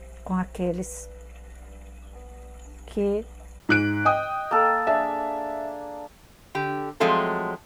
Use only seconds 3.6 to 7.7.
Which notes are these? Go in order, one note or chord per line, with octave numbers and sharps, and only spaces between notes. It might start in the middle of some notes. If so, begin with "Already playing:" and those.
G#2 F#6 D7
D#5 G5 D#6
A#3 A4
D4 G#4 E5
D3 G4
F3 F#3 G#3 A3 C4 A4